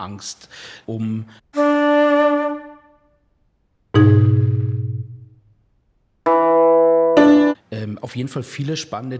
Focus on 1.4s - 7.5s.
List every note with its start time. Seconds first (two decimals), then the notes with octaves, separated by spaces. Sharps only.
1.55 D4
3.94 G#2 B2 D#4 G#4
6.26 E3
7.17 D4